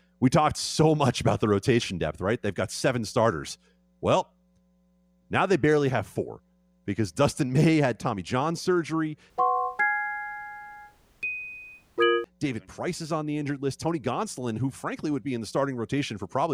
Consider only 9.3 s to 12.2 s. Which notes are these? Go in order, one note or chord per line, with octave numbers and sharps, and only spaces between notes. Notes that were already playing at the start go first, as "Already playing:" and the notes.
B4 F#5 C6 C#6
G#5 F6 G#6 C7
D#7
F4 A#4 D#6 G#6 D7 F#7